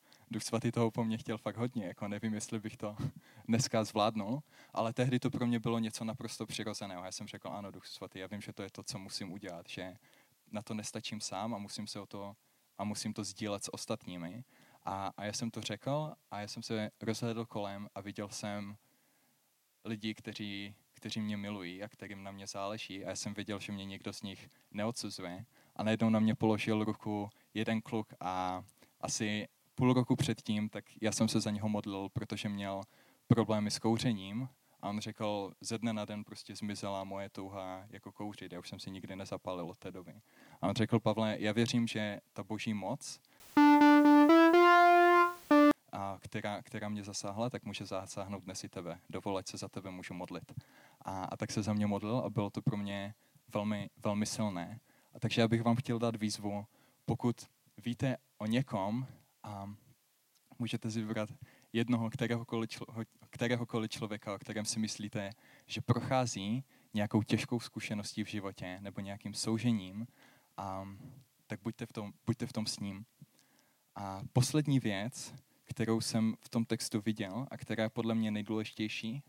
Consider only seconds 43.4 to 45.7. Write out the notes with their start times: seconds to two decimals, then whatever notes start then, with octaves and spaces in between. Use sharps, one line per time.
43.57 D4
43.81 D4
44.05 D4
44.29 E4
44.53 F4
45.51 D4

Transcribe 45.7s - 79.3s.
a která, která mě zasáhla, tak může zasáhnout dnes i tebe. Dovolit se za tebe můžu modlit. A, a tak se za mě modlil a bylo to pro mě velmi, velmi silné. A takže já bych vám chtěl dát výzvu, pokud víte o někom, a můžete si vybrat jednoho kteréhokoliv, člo, kteréhokoliv člověka, o kterém si myslíte, že prochází nějakou těžkou zkušeností v životě nebo nějakým soužením, a, tak buďte v, tom, buďte v tom s ním. A poslední věc, kterou jsem v tom textu viděl a která je podle mě nejdůležitější,